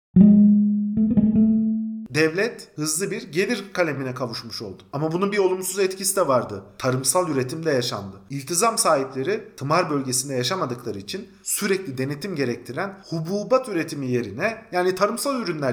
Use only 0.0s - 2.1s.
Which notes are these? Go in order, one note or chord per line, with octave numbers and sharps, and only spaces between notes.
F#3
G#3
A3
B3
G#3
A3
A3